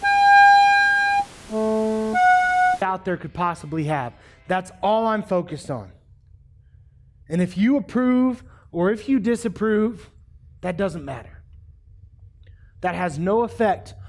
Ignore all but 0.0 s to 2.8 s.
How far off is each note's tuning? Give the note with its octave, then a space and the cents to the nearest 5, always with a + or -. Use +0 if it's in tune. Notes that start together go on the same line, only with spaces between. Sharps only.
G5 +45
A3 -15
F#5 -20